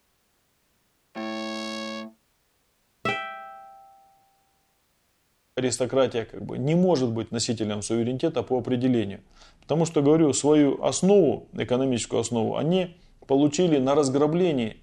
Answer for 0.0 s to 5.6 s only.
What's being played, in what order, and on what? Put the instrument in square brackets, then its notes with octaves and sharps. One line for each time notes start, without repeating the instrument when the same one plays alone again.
[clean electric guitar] A2 [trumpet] C#5
[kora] E5 G5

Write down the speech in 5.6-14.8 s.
аристократия как бы, не может быть носителем суверенитета по определению. Потому что, говорю, свою основу, экономическую основу, они получили на разграблении